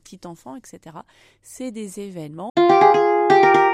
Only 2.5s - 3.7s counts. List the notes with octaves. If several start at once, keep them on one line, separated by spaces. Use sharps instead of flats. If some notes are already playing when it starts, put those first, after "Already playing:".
F4
G4
G#4
G#4
G4
A#4
A#4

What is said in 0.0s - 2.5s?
petit enfant, etc. C'est des événements